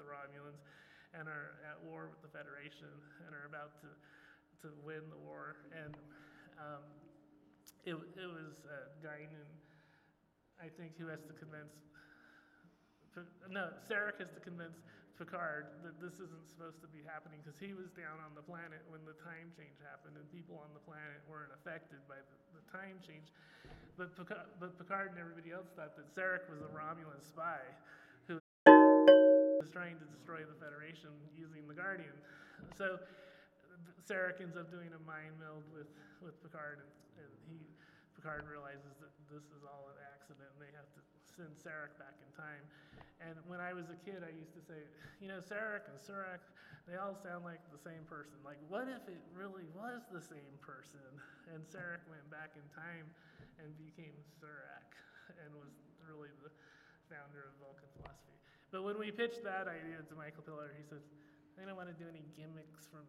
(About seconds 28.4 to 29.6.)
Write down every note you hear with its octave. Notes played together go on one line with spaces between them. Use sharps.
D#4 F#4 A#4 C#5 D#5
C#5